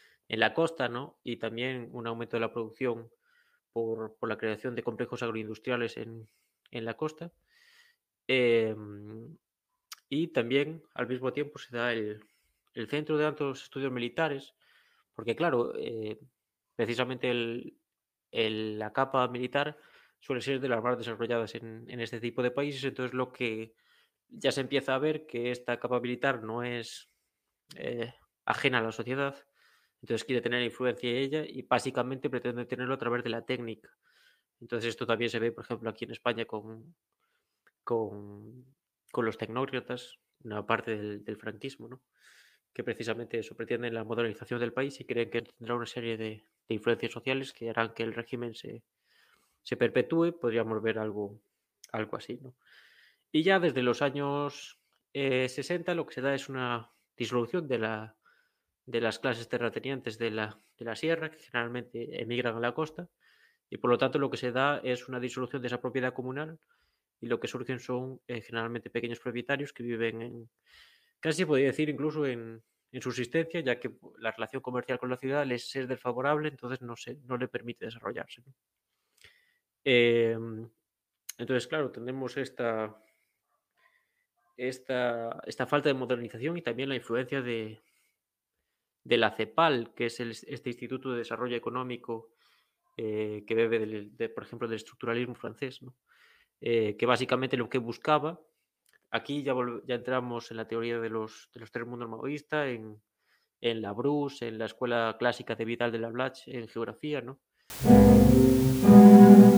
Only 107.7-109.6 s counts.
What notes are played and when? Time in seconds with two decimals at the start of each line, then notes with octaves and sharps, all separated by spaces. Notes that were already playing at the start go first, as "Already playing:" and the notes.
107.83 C2 A2 G#3 A#3 B3
108.23 C3
108.82 B2 G3 G#3 B3